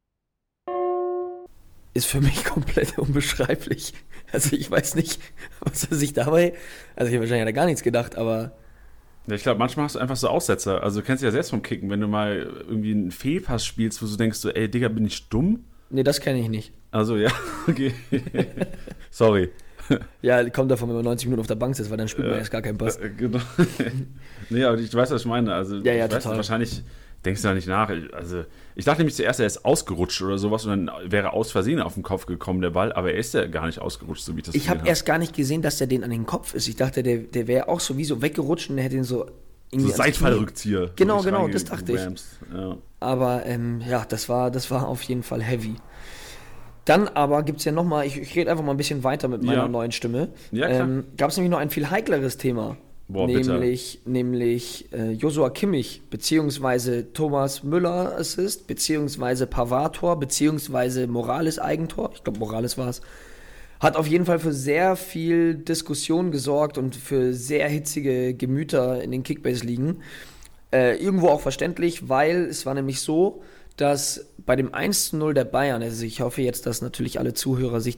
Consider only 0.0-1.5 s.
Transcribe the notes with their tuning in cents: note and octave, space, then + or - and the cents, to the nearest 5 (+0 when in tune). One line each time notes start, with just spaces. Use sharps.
F4 +45 C#5 +45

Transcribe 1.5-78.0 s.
ist für mich komplett unbeschreiblich. Also ich weiß nicht, was er sich dabei, also ich wahrscheinlich hat er gar nichts gedacht, aber ja, ich glaube, manchmal hast du einfach so Aussetzer. Also du kennst ja selbst vom Kicken, wenn du mal irgendwie einen Fehlpass spielst, wo du denkst, so, ey, Digga, bin ich dumm? Nee, das kenne ich nicht. Also ja, okay. Sorry. Ja, kommt davon, wenn man 90 Minuten auf der Bank sitzt, weil dann spielt man erst gar keinen Pass. Äh, genau. nee, aber ich weiß, was ich meine. Also, ja, ja, ich weiß, wahrscheinlich denkst du da nicht nach. Also, ich dachte nämlich zuerst, er ist ausgerutscht oder sowas und dann wäre aus Versehen auf den Kopf gekommen, der Ball, aber er ist ja gar nicht ausgerutscht, so wie ich das Ich habe erst gar nicht gesehen, dass der den an den Kopf ist. Ich dachte, der, der wäre auch sowieso weggerutscht und er hätte ihn so. So Seitfallrückzieher. Genau, genau, das dachte ich. Ja. Aber ähm, ja, das war, das war auf jeden Fall heavy. Dann aber gibt es ja nochmal, ich, ich rede einfach mal ein bisschen weiter mit meiner ja. neuen Stimme. Ja, ähm, Gab es nämlich noch ein viel heikleres Thema. Boah, nämlich bitte. nämlich äh, Joshua Kimmich, beziehungsweise Thomas Müller Assist, beziehungsweise Pavator, beziehungsweise Morales Eigentor. Ich glaube, Morales war es. Hat auf jeden Fall für sehr viel Diskussion gesorgt und für sehr hitzige Gemüter in den Kickbase-Ligen. Äh, irgendwo auch verständlich, weil es war nämlich so, dass bei dem 1-0 der Bayern, also ich hoffe jetzt, dass natürlich alle Zuhörer sich